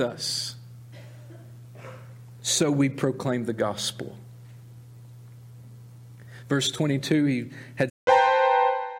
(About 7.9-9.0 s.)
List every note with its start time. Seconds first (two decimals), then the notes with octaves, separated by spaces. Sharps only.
8.07 B4 C5 G5 A5 A#5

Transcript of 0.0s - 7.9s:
us. So we proclaim the gospel. Verse 22, he had